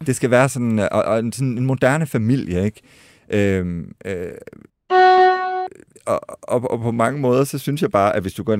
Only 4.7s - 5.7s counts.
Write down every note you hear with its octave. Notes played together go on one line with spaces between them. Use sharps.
F#4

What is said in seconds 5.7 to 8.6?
og, og, og på mange måder, så synes jeg bare, at hvis du går ind